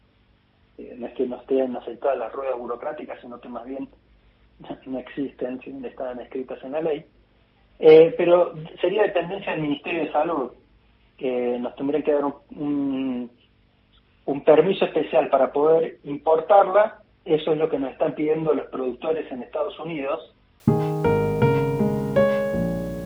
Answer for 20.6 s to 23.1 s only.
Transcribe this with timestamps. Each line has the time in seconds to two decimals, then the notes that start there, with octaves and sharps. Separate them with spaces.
20.67 D#3 G#4
21.04 G#1 A#4
21.42 C#3 A#4
21.79 G#3
22.16 G#3 C#5
22.54 A#1